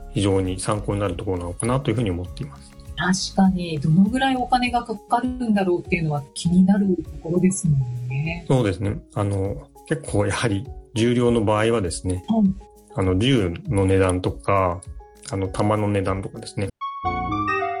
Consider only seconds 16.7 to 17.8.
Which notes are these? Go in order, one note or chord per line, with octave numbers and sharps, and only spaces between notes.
C#6
A#1 F2 F#5 C#6 C#7
G#2 D6
G4 D#6 A#6 E7
F5 F#5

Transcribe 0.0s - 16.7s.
非常に参考になるところなのかなというふうに思っています。確かに、どのぐらいお金がかかるんだろうっていうのは気になるところですもんね。そうですね。あの、結構やはり重量の場合はですね、はい。あの、銃の値段とか、あの、弾の値段とかですね。